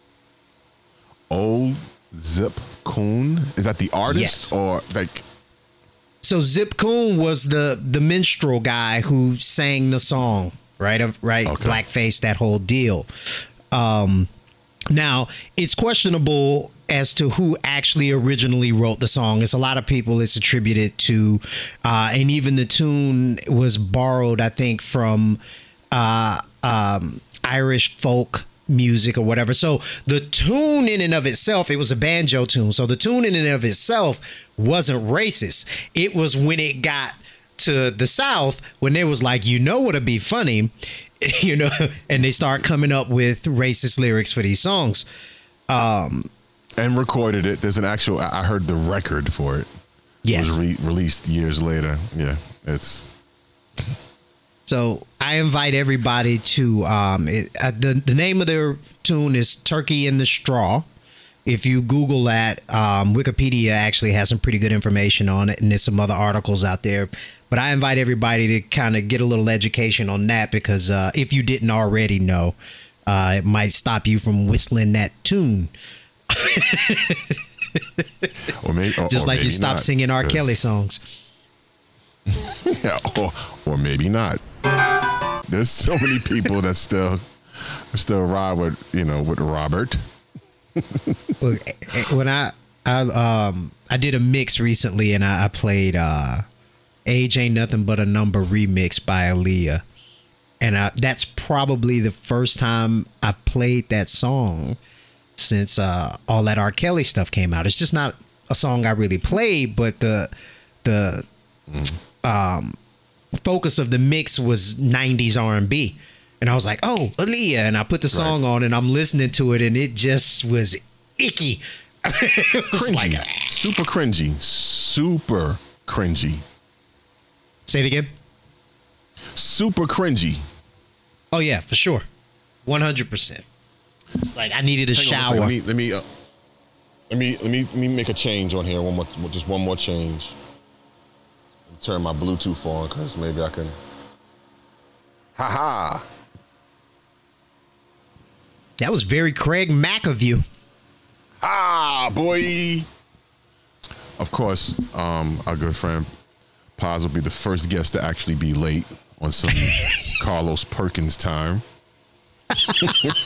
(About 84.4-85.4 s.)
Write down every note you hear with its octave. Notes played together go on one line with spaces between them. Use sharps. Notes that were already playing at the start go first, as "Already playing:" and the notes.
C#3 G3 C#4 G4
F4 G4 G#4 F#5
B4
F3 D5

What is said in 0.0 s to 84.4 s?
Old Zip Coon? Is that the artist Yes. or like? so Zip Coon was the the minstrel guy who sang the song, right? Of right, Okay. blackface, that whole deal. Um, now it's questionable as to who actually originally wrote the song. It's a lot of people it's attributed to, uh, and even the tune was borrowed, I think, from uh, um, Irish folk music or whatever. So the tune in and of itself, it was a banjo tune. So the tune in and of itself wasn't racist. It was when it got to the South when they was like, you know what'd be funny, you know, and they start coming up with racist lyrics for these songs. Um, and recorded it. There's an actual. I heard the record for it. yes. It was re- released years later. Yeah, it's So I invite everybody to um, it, uh, the the name of their tune is "Turkey in the Straw." If you Google that, um, Wikipedia actually has some pretty good information on it, and there's some other articles out there. But I invite everybody to kind of get a little education on that because uh, if you didn't already know, uh, it might stop you from whistling that tune, or maybe or, just or like you maybe stop not, singing R. Kelly songs. Yeah, or or maybe not.